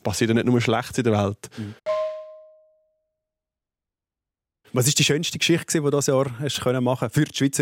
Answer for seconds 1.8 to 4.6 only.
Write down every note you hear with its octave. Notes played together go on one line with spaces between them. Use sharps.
D#5 C6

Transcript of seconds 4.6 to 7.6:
Was ist die schönste Geschichte, die du dieses Jahr hast können machen für die Schweizer